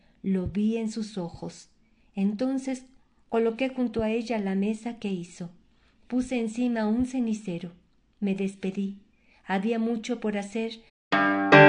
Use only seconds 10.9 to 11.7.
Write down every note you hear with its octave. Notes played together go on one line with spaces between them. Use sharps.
G2
D3 G3 D4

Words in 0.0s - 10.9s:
Lo vi en sus ojos. Entonces coloqué junto a ella la mesa que hizo. Puse encima un cenicero. Me despedí. Había mucho por hacer,